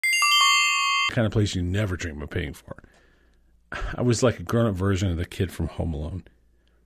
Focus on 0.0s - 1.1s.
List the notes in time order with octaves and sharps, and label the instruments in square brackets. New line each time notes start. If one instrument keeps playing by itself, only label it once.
[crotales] C7
F7
D6
G7
C#6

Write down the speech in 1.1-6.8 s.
kind of place you never dream of paying for. I was like a grown up version of the kid from Home Alone.